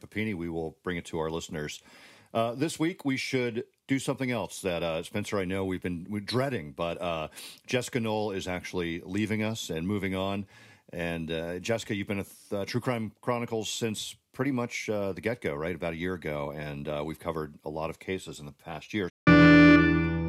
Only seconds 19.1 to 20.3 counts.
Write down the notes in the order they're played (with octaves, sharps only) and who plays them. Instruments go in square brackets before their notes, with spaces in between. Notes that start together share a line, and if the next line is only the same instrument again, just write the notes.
[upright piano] E2 [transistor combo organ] D4
[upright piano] E3